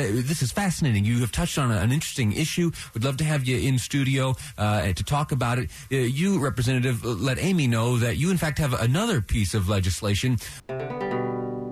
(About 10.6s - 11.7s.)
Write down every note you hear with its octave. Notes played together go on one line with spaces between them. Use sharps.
C3
D3
B3
G3
B2